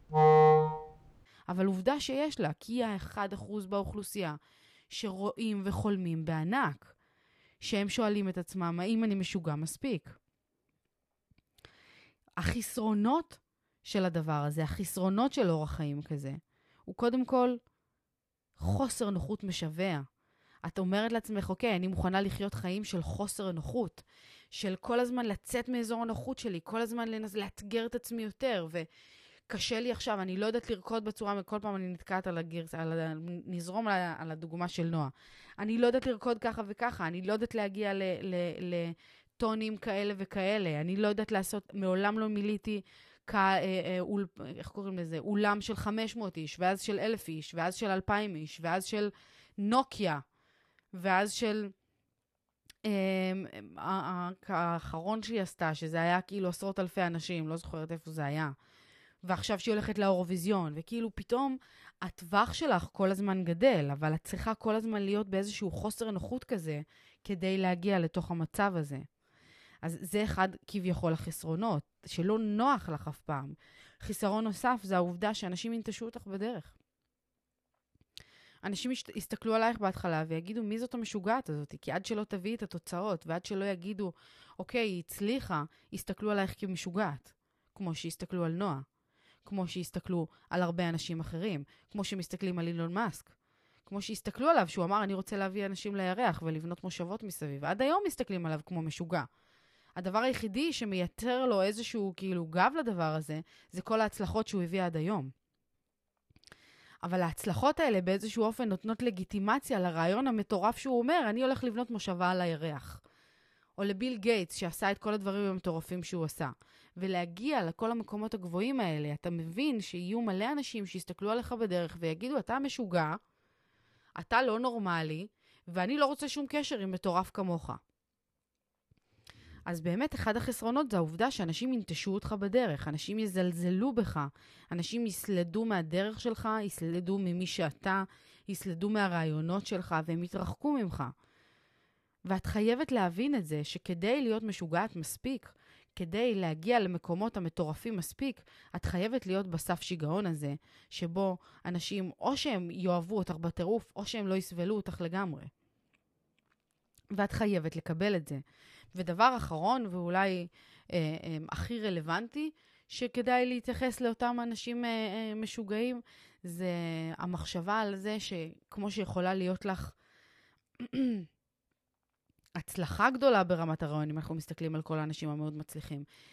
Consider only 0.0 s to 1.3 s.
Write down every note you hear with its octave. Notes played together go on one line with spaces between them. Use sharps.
D#3